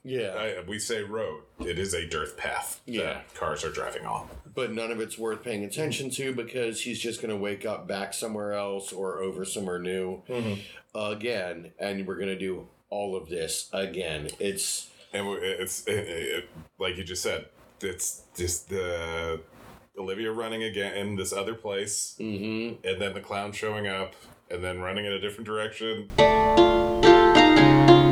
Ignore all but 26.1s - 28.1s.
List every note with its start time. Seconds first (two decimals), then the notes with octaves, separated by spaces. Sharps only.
26.18 A3 D5
26.57 F4
27.03 F4 G4 A4
27.35 D#4 F5 A#5
27.56 C#3 G#3 G#4
27.88 F4